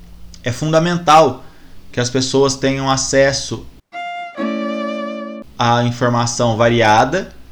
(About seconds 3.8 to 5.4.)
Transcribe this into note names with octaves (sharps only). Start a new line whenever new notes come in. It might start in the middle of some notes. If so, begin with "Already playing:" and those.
F5
A3 C#4 E4 D5